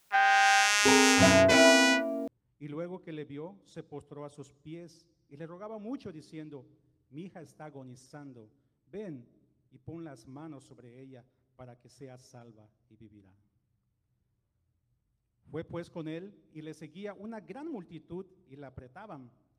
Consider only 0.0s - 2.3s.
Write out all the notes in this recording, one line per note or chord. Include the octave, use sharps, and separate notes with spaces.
G#3 G5
C4 G#4 A#4
F#2 B2 E4
A#3 C4 C#4 E4 B4